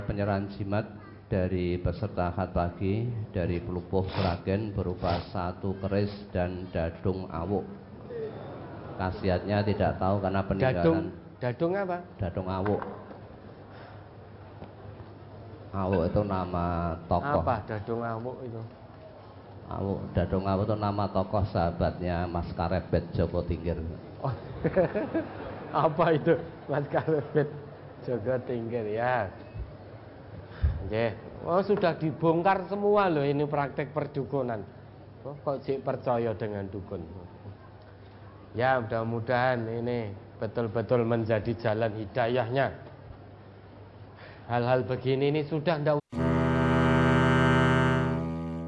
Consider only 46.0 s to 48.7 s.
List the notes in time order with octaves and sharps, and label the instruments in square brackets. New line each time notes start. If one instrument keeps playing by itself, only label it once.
[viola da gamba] E2 [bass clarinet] C3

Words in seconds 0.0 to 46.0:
penyerahan jimat dari peserta akad pagi dari Pelupuh Seragen berupa satu keris dan dadung awuk. Kasiatnya tidak tahu karena peninggalan. Dadung, Dadung apa? Dadung Awuk. Awuk itu nama tokoh. Apa Dadung Awuk itu? Awuk, Dadung Awuk itu nama tokoh sahabatnya Mas Karebet Joko Tingkir. Oh. apa itu Mas Karebet Joko Tingkir ya? Oke, oh sudah dibongkar semua loh ini praktek perdukunan. Oh, kok sih percaya dengan dukun? Ya mudah-mudahan ini betul-betul menjadi jalan hidayahnya. Hal-hal begini ini sudah tidak